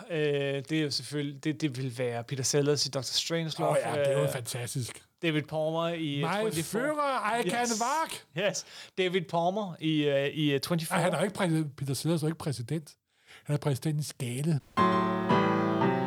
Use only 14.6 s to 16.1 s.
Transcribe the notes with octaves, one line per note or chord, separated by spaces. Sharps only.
A2 F#3 C6
C6
A2 E3 G3 B5
C3 F#3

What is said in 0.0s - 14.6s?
Øh, det er jo selvfølgelig... Det, det vil være Peter Sellers i Dr. Strangelove. Åh ja, det er jo øh, fantastisk. David Palmer i øh, My 24. Führer, I can Yes. walk! Yes. David Palmer i, uh, i uh, 24. Ej, han er jo ikke præsident. Peter Sellers er ikke præsident. Han er præsidentens skale.